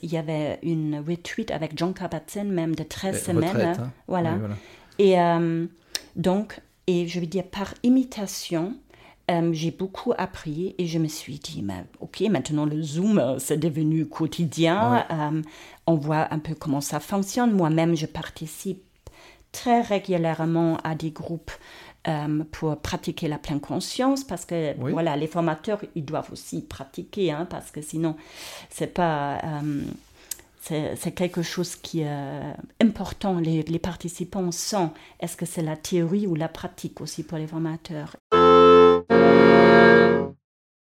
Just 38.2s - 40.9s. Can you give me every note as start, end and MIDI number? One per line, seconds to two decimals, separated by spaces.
38.32 38.94 41
38.32 38.94 60
38.32 38.94 69
39.10 40.25 42
39.10 40.25 49
39.10 40.25 53
39.10 40.25 58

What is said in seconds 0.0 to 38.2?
Il y avait une retweet avec John Kabat-Zinn, même de 13 Eh, semaines. hein. Voilà. Voilà. Et donc, et je veux dire, par imitation, euh, j'ai beaucoup appris et je me suis dit, mais, ok, maintenant le Zoom, euh, c'est devenu quotidien. Euh, on voit un peu comment ça fonctionne. Moi-même, je participe très régulièrement à des groupes euh, pour pratiquer la pleine conscience parce que Oui. voilà les formateurs ils doivent aussi pratiquer hein, parce que sinon c'est pas c'est quelque chose qui est important. Les, participants sont, est-ce que c'est la théorie ou la pratique aussi pour les formateurs?